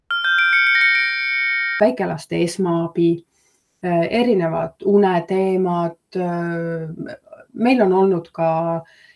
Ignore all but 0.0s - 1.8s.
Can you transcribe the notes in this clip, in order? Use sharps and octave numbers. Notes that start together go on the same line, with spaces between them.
F6
G6
D7
C#7
C#7
A#6
C#7
D7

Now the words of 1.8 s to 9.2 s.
väikelaste esmaabi, äh, erinevad uneteemad. meil on olnud ka,